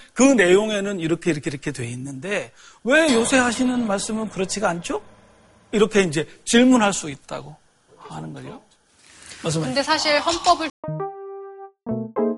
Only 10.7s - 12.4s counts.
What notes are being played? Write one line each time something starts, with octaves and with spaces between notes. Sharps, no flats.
D#3 D#4
G4
B2 A3 A#3
A#3 D#4 E4 G#4 A4 C5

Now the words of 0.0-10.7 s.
그 내용에는 이렇게 이렇게 이렇게 돼 있는데 왜 요새 하시는 말씀은 그렇지가 않죠? 이렇게 이제 질문할 수 있다고 하는 거죠. 근데 사실 헌법을